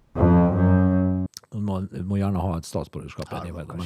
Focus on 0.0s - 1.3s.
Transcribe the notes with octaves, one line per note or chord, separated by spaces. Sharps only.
F2
F#2